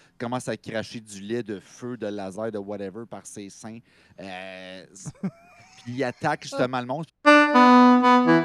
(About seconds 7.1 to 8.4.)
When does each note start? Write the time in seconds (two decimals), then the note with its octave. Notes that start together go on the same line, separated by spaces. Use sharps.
7.26 D4
7.55 B3
8.02 B3
8.27 E3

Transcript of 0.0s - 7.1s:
commence à cracher du lait, de feu, de laser, de whatever par ses seins. Euh, puis il attaque justement le monstre.